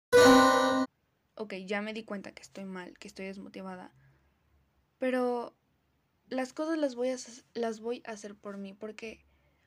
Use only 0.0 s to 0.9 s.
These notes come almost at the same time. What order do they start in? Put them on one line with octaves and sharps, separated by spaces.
B4 D4 D#4 C4